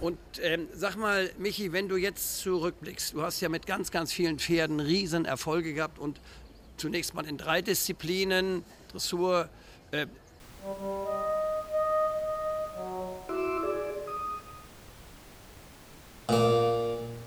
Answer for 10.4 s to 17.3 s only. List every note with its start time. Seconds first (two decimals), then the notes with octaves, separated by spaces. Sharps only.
10.60 G3
10.76 G3
11.05 D#5
11.73 D#5
12.26 D#5
12.73 F#3
13.29 E4 F#4 E5 C6 D6 E6
13.63 G#4 D5
14.07 D#6
16.29 A#2 A#3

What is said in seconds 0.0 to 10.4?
Und ähm, sag mal, Michi, wenn du jetzt zurückblickst, du hast ja mit ganz, ganz vielen Pferden riesen Erfolge gehabt und zunächst mal in drei Disziplinen, Dressur, äh,